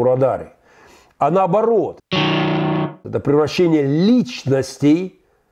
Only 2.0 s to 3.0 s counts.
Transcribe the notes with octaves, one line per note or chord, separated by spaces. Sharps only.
D#3 F#3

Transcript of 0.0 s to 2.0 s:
Радари, а наоборот,